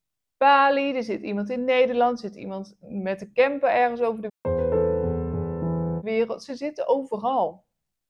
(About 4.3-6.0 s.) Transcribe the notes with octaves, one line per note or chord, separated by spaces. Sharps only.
E2 C5
B4
E3 A4 C5
E2
E2
E3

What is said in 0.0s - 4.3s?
Bali, er zit iemand in Nederland, er zit iemand met de camper ergens over de